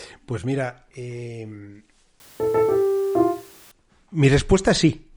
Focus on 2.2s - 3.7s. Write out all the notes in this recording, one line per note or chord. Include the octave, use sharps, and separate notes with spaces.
A4
A4
G4
F4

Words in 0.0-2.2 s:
Pues mira, eh,